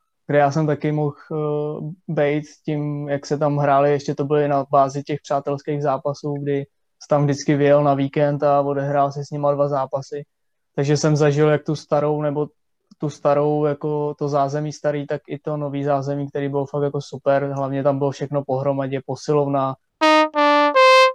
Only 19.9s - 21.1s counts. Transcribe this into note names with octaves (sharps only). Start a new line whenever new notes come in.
D#4
D4
C5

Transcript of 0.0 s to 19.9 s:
kde já jsem taky mohl uh, být tím, jak se tam hráli, ještě to byly na bázi těch přátelských zápasů, kdy tam vždycky vyjel na víkend a odehrál si s nima dva zápasy. Takže jsem zažil jak tu starou, nebo tu starou, jako to zázemí starý, tak i to nový zázemí, který byl fakt jako super. Hlavně tam bylo všechno pohromadě, posilovna,